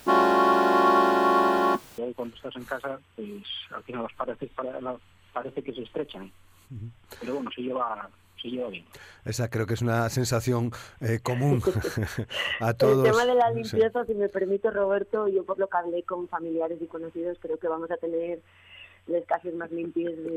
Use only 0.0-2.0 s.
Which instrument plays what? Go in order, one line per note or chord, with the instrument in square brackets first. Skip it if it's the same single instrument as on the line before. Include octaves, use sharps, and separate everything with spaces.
[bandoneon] G3 A3 C#4 F4 F#4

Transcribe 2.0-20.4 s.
cuando estás en casa, pues al final las paredes parece que se estrechan. Pero bueno, se lleva se lleva bien. Esa creo que es una sensación eh, común a todos. El tema de la limpieza, si me permite, Roberto, yo por lo que hablé con familiares y conocidos, creo que vamos a tener los casos más limpios